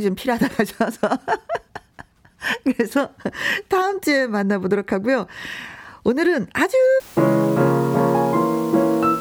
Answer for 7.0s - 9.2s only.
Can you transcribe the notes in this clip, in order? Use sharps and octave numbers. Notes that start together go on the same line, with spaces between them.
C#3 E3 G#3 C#4
C#3 F3 A#3 C#4
C#3 F3 A#3 C#4
G#5
E3 A#3 C#4 C6
E3 A#3 C#4
E6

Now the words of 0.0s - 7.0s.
좀 필요하다 하셔서 그래서 다음 주에 만나보도록 하고요. 오늘은 아주